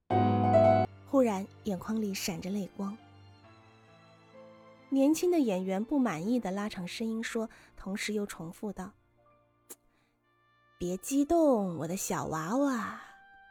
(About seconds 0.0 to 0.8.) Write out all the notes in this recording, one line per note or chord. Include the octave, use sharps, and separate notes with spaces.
G#2 F#3 B3 F#5
F#5
E5
F#5